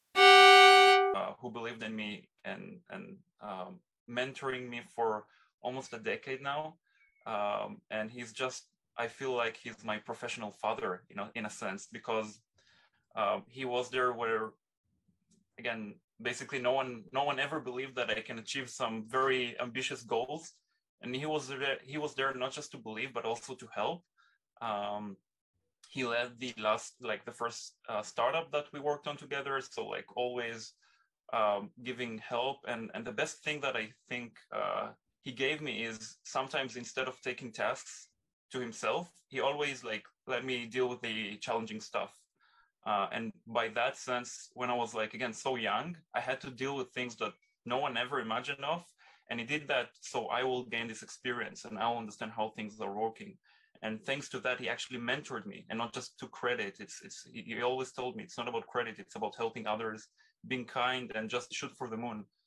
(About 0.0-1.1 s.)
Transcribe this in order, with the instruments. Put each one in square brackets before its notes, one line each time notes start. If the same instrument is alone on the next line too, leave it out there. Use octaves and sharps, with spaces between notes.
[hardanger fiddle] G4 F#5